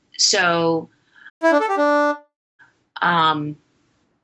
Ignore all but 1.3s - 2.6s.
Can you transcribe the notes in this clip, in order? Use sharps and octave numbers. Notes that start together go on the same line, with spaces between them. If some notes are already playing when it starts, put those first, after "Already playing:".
E4
D4
A4
G4
D4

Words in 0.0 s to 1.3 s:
so.